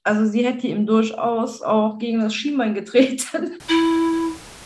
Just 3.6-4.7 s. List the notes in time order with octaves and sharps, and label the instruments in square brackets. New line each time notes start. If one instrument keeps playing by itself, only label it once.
[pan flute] E4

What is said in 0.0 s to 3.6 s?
Also sie hätte ihm durchaus auch gegen das Schienbein getreten.